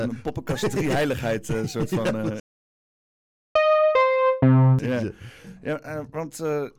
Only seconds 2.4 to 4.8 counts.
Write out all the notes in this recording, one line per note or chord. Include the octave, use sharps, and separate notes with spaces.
D#5
C5
C3